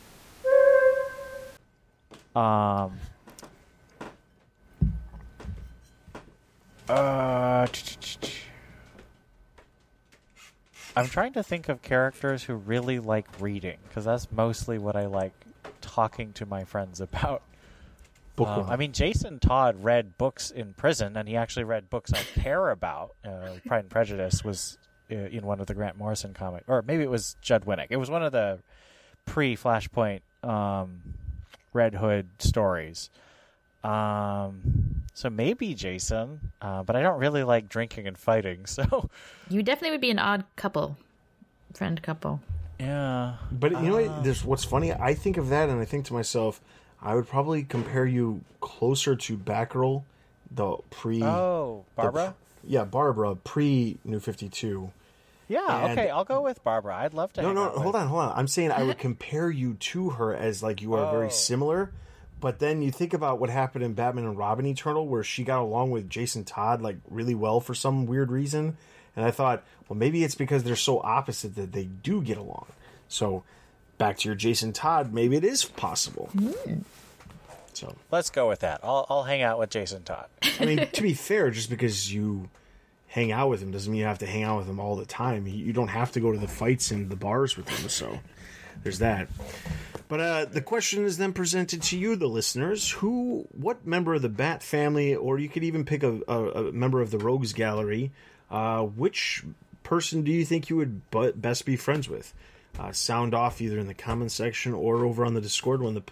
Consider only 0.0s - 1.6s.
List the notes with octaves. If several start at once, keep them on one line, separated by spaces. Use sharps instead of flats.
C5
C#5
C5
C#5
C5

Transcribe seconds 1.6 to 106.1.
Um. Uh, I'm trying to think of characters who really like reading because that's mostly what I like talking to my friends about. Bookworm. Um, I mean, Jason Todd read books in prison, and he actually read books I care about. Uh, Pride and Prejudice was uh, in one of the Grant Morrison comics, or maybe it was Judd Winick. It was one of the pre-Flashpoint um, Red Hood stories. Um, so maybe Jason, uh, but I don't really like drinking and fighting. So You definitely would be an odd couple, friend couple. yeah, But you know what? There's what's funny. I think of that, and I think to myself, I would probably compare you closer to Batgirl, the pre. Oh, the- Barbara? yeah, Barbara pre New Fifty Two. yeah. And- okay, I'll go with Barbara. I'd love to. No, no, hold with- on, hold on. I'm saying I would compare you to her as like you are Oh. very similar. But then you think about what happened in Batman and Robin Eternal, where she got along with Jason Todd like really well for some weird reason, and I thought, well, maybe it's because they're so opposite that they do get along. So, back to your Jason Todd, maybe it is possible. So, Let's go with that. I'll I'll hang out with Jason Todd. I mean, to be fair, just because you hang out with him doesn't mean you have to hang out with him all the time. You you don't have to go to the fights and the bars with him. So, there's that. But uh, the question is then presented to you, the listeners. Who, what member of the Bat family, or you could even pick a, a, a member of the Rogues Gallery, uh, which person do you think you would bu- best be friends with? Uh, sound off either in the comment section or over on the Discord when the